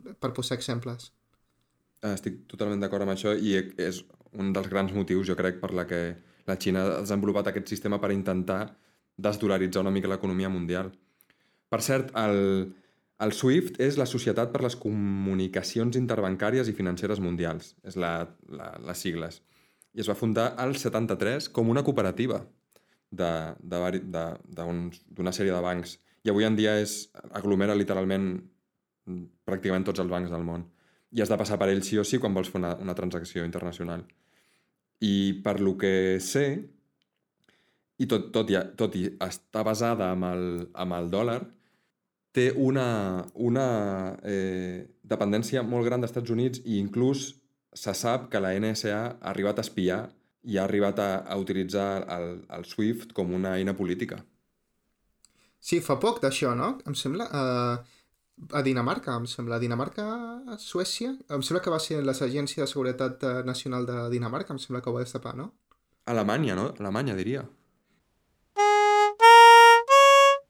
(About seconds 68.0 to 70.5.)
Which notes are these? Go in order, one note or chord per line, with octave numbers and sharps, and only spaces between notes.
G#4
A#4
C#5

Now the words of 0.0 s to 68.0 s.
per posar exemples. Estic totalment d'acord amb això i és un dels grans motius, jo crec, per la que la Xina ha desenvolupat aquest sistema per intentar desdolaritzar una mica l'economia mundial. Per cert, el, el SWIFT és la Societat per les Comunicacions Interbancàries i Financeres Mundials, és la, la, les sigles. I es va fundar al 73 com una cooperativa d'una sèrie de bancs. I avui en dia és, aglomera literalment pràcticament tots els bancs del món i has de passar per ell sí o sí quan vols fer una, una transacció internacional. I per lo que sé, i tot, tot, i, tot i està basada amb el, amb el dòlar, té una, una eh, dependència molt gran dels Estats Units i inclús se sap que la NSA ha arribat a espiar i ha arribat a, a utilitzar el, el SWIFT com una eina política. Sí, fa poc d'això, no? Em sembla... Uh a Dinamarca, em sembla. Dinamarca, Suècia? Em sembla que va ser l'Agència de Seguretat eh, Nacional de Dinamarca, em sembla que ho va destapar, no? Alemanya, no? Alemanya, diria.